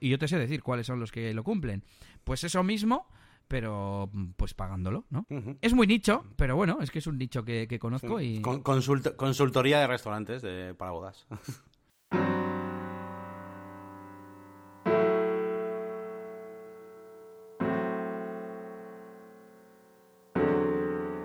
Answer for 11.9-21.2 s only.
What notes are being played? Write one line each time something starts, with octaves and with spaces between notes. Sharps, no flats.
G2 F#3 C4
A2 F#3 A3 E4
A2 F#3 C4
E2 D3 F#3 C4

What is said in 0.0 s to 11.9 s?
Y yo te sé decir cuáles son los que lo cumplen. Pues eso mismo pero pues pagándolo, ¿no? Es muy nicho, pero bueno, es que es un nicho que, conozco y... consultoría de restaurantes de, para bodas.